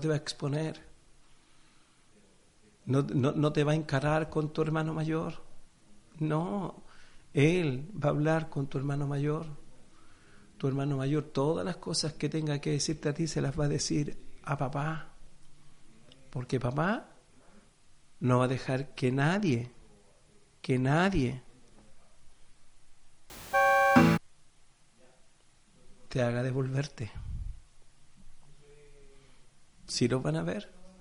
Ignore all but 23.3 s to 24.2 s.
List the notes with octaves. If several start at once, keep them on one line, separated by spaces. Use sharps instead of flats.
C#5 G5
E2 A2 E3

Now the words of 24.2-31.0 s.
te haga devolverte si los van a ver.